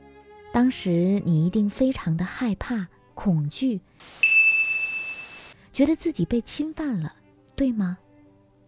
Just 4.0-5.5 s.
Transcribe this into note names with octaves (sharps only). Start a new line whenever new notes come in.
E7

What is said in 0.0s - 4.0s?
当时你一定非常的害怕、恐惧，